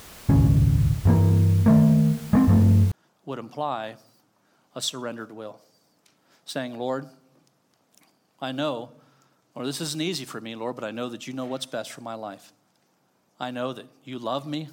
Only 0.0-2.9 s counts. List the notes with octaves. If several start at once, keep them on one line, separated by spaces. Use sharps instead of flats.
D#1 G#1 C#2 C#4
G2 E3 A#3
D#3 A3 A#3
G#3 A3 C4
G2 F3 A3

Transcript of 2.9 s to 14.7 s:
would imply a surrendered will saying, Lord, I know, or this isn't easy for me, Lord, but I know that you know what's best for my life. I know that you love me.